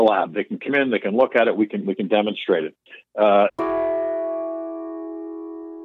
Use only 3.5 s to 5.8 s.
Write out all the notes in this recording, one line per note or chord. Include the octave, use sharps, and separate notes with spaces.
E4 F#4 G#4 D5